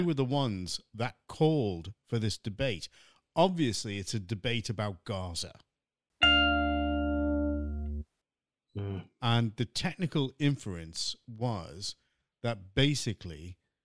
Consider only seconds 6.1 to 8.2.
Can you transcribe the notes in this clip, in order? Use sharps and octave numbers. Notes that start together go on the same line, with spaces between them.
D2 D4 F5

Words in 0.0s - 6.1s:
were the ones that called for this debate. Obviously, it's a debate about Gaza.